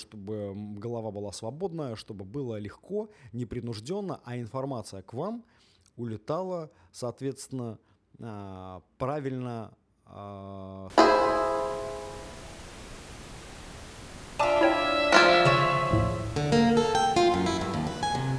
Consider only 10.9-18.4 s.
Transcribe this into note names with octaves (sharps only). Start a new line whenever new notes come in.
E4 G#4 C5
D4 F4 E5 G#5 A5 D6
E4 C#5 G5
F3 F4 D5 F#6 G#6
G1 C#3 G#4 C5 C#5 E7
A#1 D#2 A2
D3
A#3
A4
G5
F4
F#2
E4
G2
D#2
B4
G#5
C3